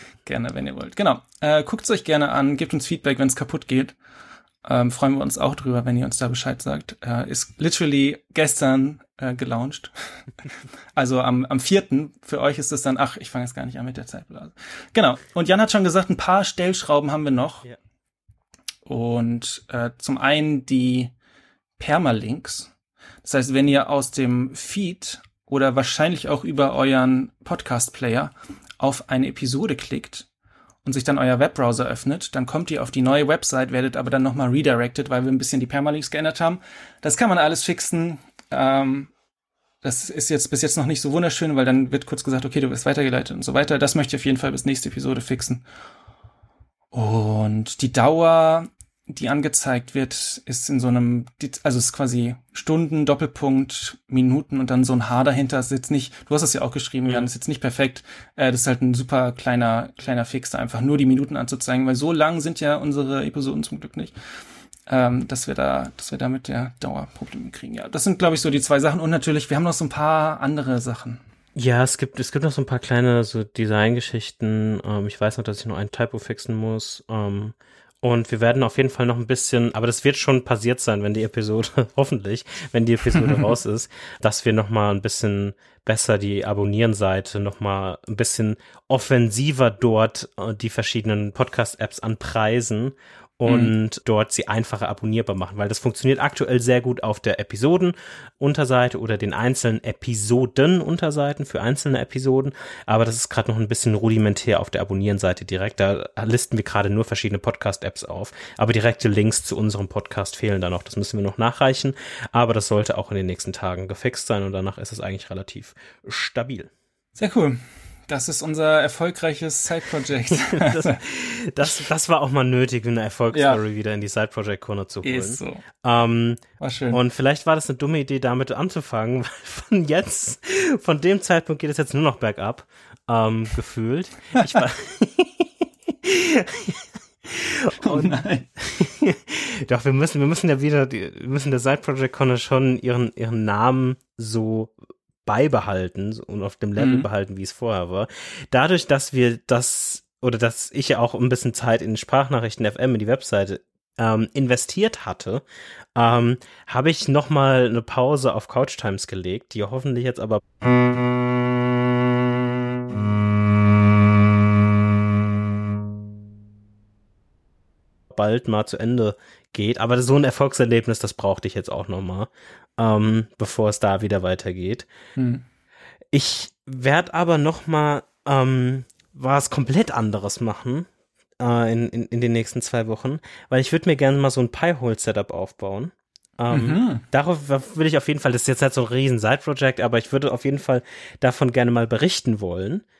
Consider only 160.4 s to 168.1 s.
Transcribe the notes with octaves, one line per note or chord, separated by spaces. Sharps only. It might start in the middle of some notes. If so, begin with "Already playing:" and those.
B2
B2
G#2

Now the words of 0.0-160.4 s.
Gerne, wenn ihr wollt. Genau. Äh, Guckt es euch gerne an, gebt uns Feedback, wenn es kaputt geht. Ähm, freuen wir uns auch drüber, wenn ihr uns da Bescheid sagt. Äh, ist literally gestern äh, gelauncht. also am, am vierten. Für euch ist es dann, ach, ich fange jetzt gar nicht an mit der Zeitblase. Genau. Und Jan hat schon gesagt, ein paar Stellschrauben haben wir noch. Ja. Und äh, zum einen die Permalinks. Das heißt, wenn ihr aus dem Feed oder wahrscheinlich auch über euren Podcast-Player auf eine Episode klickt, und sich dann euer Webbrowser öffnet, dann kommt ihr auf die neue Website, werdet aber dann nochmal redirected, weil wir ein bisschen die Permalinks geändert haben. Das kann man alles fixen. Ähm, das ist jetzt bis jetzt noch nicht so wunderschön, weil dann wird kurz gesagt, okay, du wirst weitergeleitet und so weiter. Das möchte ich auf jeden Fall bis nächste Episode fixen. Und die Dauer die angezeigt wird, ist in so einem, also ist quasi Stunden, Doppelpunkt, Minuten und dann so ein H dahinter. Das ist jetzt nicht, du hast das ja auch geschrieben, Jan, das ist jetzt nicht perfekt. Äh, das ist halt ein super kleiner, kleiner Fix, da einfach nur die Minuten anzuzeigen, weil so lang sind ja unsere Episoden zum Glück nicht. Ähm, dass wir da, dass wir da mit der Dauer Probleme kriegen. Ja, das sind, glaube ich, so die zwei Sachen. Und natürlich, wir haben noch so ein paar andere Sachen. Ja, es gibt, es gibt noch so ein paar kleine so Designgeschichten. Ähm, ich weiß noch, dass ich noch ein Typo fixen muss. Ähm, und wir werden auf jeden Fall noch ein bisschen, aber das wird schon passiert sein, wenn die Episode, hoffentlich, wenn die Episode raus ist, dass wir noch mal ein bisschen besser die Abonnieren-Seite noch mal ein bisschen offensiver dort äh, die verschiedenen Podcast-Apps anpreisen und mhm. dort sie einfacher abonnierbar machen, weil das funktioniert aktuell sehr gut auf der Episoden-Unterseite oder den einzelnen Episoden-Unterseiten für einzelne Episoden, aber das ist gerade noch ein bisschen rudimentär auf der Abonnieren-Seite direkt. Da listen wir gerade nur verschiedene Podcast-Apps auf, aber direkte Links zu unserem Podcast fehlen da noch. Das müssen wir noch nachreichen, aber das sollte auch in den nächsten Tagen gefixt sein und danach ist es eigentlich relativ stabil. Sehr cool. Das ist unser erfolgreiches Side-Project. das, das, das, war auch mal nötig, eine Erfolgsstory ja. wieder in die Side-Project-Corner zu holen. Ist so. Ähm, war schön. Und vielleicht war das eine dumme Idee, damit anzufangen, weil von jetzt, von dem Zeitpunkt geht es jetzt nur noch bergab, ähm, gefühlt. Ich war oh nein. Doch, wir müssen, wir müssen ja wieder, wir müssen der Side Project Corner schon ihren, ihren Namen so beibehalten und auf dem Level mhm. behalten, wie es vorher war. Dadurch, dass wir das oder dass ich ja auch ein bisschen Zeit in Sprachnachrichten FM in die Webseite ähm, investiert hatte, ähm, habe ich noch mal eine Pause auf Couch Times gelegt, die hoffentlich jetzt aber